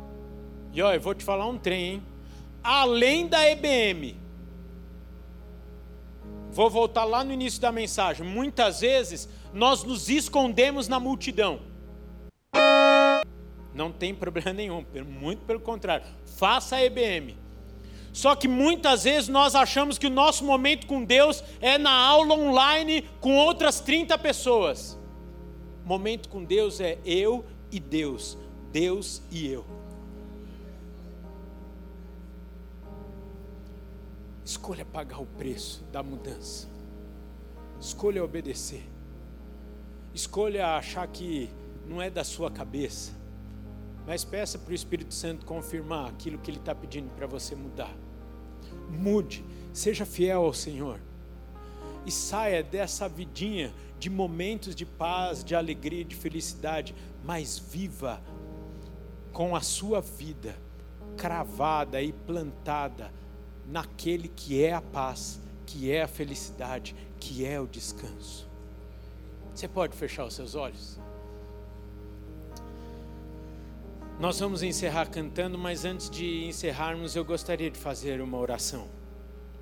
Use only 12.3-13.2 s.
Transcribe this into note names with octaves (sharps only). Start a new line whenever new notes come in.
C#4 D#5